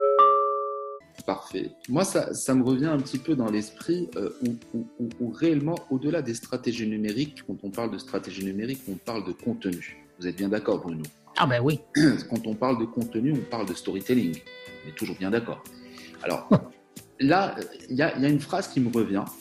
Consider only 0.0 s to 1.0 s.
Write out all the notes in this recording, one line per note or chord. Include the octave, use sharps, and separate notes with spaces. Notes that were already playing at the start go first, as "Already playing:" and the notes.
Already playing: G#4 C#5 E6
D6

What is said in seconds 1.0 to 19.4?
Parfait. Moi, ça, ça me revient un petit peu dans l'esprit euh, où, où, où, réellement, au-delà des stratégies numériques, quand on parle de stratégie numérique, on parle de contenu. Vous êtes bien d'accord, Bruno? Ah ben oui. Quand on parle de contenu, on parle de storytelling. On est toujours bien d'accord. Alors, là, il y a, y a une phrase qui me revient,